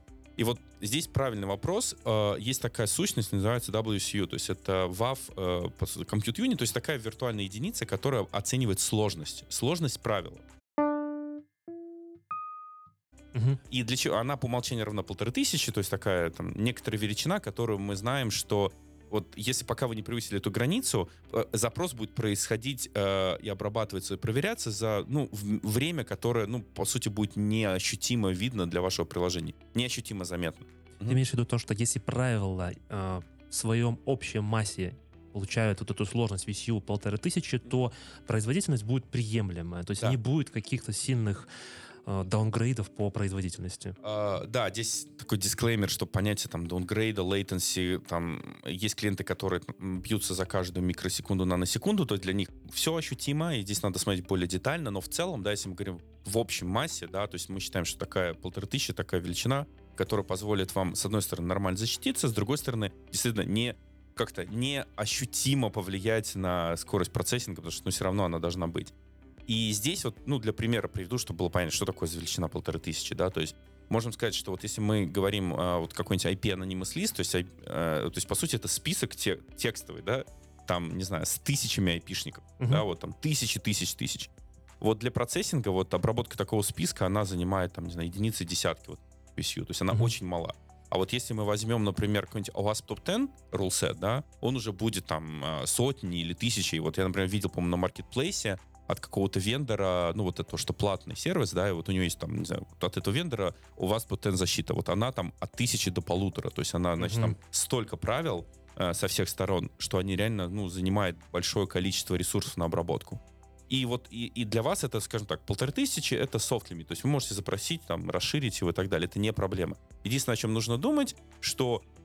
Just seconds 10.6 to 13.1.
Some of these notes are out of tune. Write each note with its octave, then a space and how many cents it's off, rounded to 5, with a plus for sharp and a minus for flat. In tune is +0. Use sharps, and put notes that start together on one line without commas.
D4 +10
E4 +45
D#6 +0